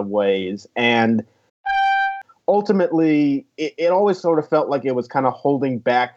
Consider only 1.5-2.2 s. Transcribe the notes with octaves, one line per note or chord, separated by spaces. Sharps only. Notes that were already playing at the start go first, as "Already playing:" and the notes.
G5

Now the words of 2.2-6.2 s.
ultimately, it, it always sort of felt like it was kind of holding back